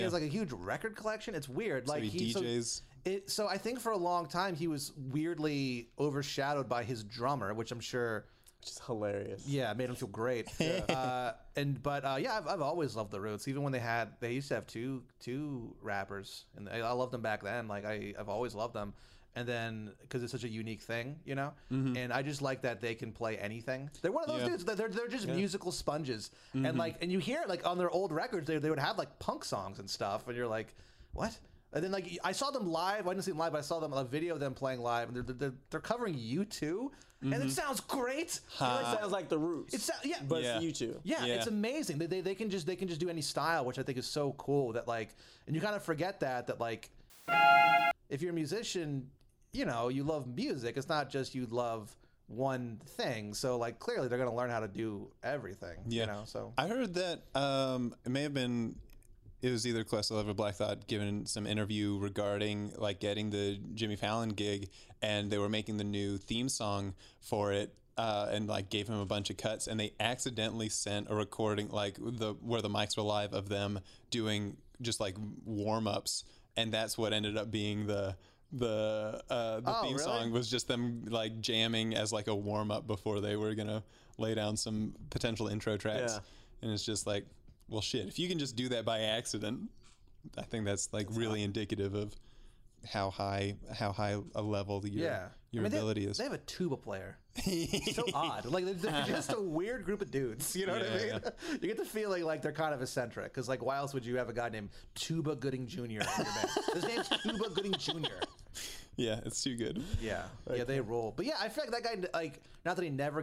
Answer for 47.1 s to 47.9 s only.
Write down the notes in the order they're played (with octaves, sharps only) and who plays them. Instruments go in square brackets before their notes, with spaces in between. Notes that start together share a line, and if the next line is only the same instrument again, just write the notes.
[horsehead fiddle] F5 G#5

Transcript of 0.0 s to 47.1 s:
has like a huge record collection. It's weird. Like he so- DJs. it, so I think for a long time he was weirdly overshadowed by his drummer, which I'm sure, Which is hilarious. yeah, made him feel great. uh, and but uh, yeah, I've, I've always loved the Roots. Even when they had, they used to have two two rappers, and I, I loved them back then. Like I, I've always loved them. And then because it's such a unique thing, you know, and I just like that they can play anything. They're one of those Mm-hmm. Yeah. dudes. that They're they're just musical sponges, and like, and you hear it like on their old records, they they would have like punk songs and stuff, and you're like, what? And then like I saw them live. I didn't see them live, but I saw them a video of them playing live, and they're they're, they're covering U2, and it sounds great. You're It sounds like the Roots. It's yeah, but Yeah. it's U2. yeah, Yeah. it's amazing. They, they they can just they can just do any style, which I think is so cool. That like, and you kind of forget that that like,